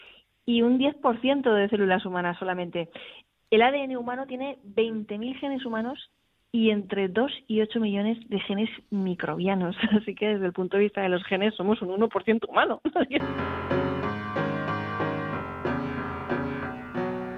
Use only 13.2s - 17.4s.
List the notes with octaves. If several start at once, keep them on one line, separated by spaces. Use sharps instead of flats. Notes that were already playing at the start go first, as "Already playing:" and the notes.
Already playing: F1 F2 C#3 F#3
F1
F2 C#3 F#3
G#2
D#3 G#3 C#4
G#2
D#3 G#3 C#4
F1
E2 C#3
F1
E2 C#3
B1
B2 F#3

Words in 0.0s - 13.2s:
y un 10% de células humanas solamente. El ADN humano tiene 20.000 genes humanos y entre 2 y 8 millones de genes microbianos. Así que desde el punto de vista de los genes somos un 1% humano, que